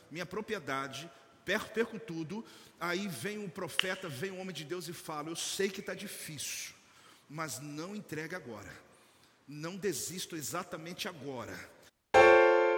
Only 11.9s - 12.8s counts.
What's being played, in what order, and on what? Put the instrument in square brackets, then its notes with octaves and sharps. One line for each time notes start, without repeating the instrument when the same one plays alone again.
[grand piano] F4 A4 C5 C#5 G5